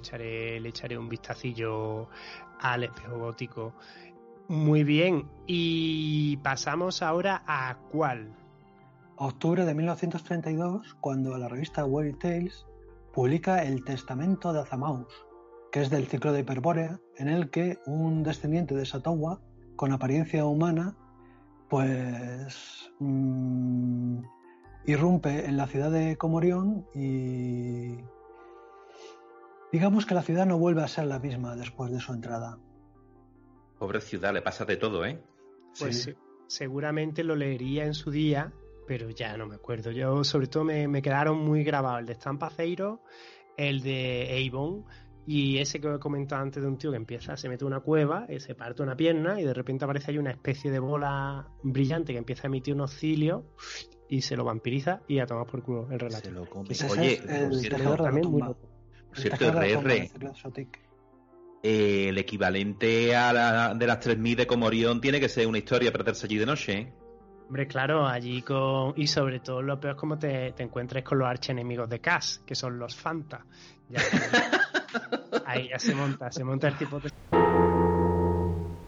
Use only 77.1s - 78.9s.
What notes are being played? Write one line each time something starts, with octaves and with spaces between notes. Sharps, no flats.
F2 E3 F4 G#4 A4 A#5